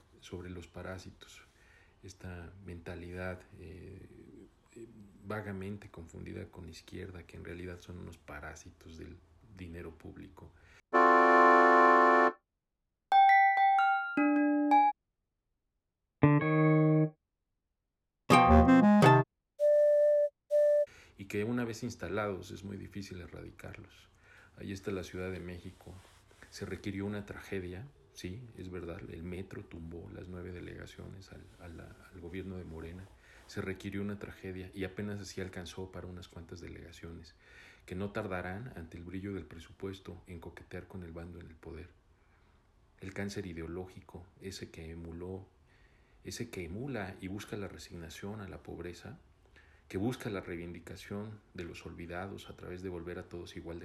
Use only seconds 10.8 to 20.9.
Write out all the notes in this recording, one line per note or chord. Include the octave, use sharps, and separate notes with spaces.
C4 F4 F#4 A4 D5
G5
B6
G5
F6
D4
D4
G#5
D3
D#3 C#5
B2 F3 G5
D#2
C4
G#3
C3 D#3 F#5 A5
D5
D5